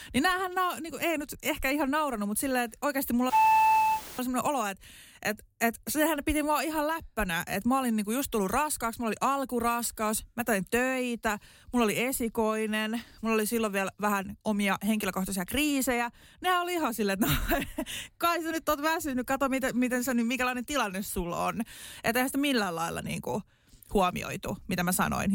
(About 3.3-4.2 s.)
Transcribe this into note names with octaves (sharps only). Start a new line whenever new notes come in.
A5